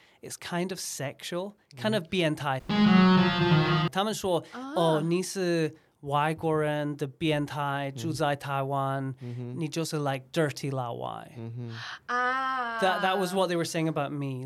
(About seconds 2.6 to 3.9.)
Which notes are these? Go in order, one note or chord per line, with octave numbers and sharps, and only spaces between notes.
G#3
F#3
F3
F3
D#3
F3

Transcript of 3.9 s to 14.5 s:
他们说哦，你是 外国人的变态，住在台湾，你就是 like dirty 老外。啊 That that was what they were saying about me.